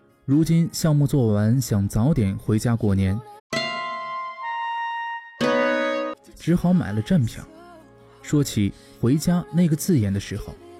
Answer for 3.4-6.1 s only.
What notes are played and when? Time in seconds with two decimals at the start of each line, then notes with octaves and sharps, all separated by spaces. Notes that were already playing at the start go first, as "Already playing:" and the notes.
3.53 E5 F5 C6
4.42 A#5
5.41 B3 D#4 B4 C#5